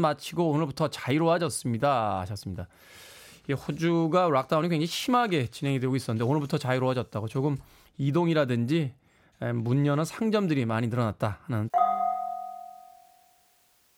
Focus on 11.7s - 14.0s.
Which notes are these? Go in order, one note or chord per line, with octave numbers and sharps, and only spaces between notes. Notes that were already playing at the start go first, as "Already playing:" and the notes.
F5 F#5 D#6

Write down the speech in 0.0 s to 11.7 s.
마치고 오늘부터 자유로워졌습니다. 하셨습니다. 호주가 lockdown이 굉장히 심하게 진행이 되고 있었는데 오늘부터 자유로워졌다고 조금 이동이라든지 문 여는 상점들이 많이 늘어났다 하는